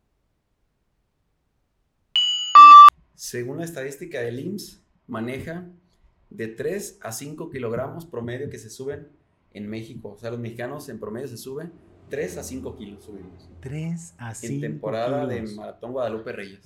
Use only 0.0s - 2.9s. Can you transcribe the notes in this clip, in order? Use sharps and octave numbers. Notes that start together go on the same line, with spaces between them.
F#7
D6
D6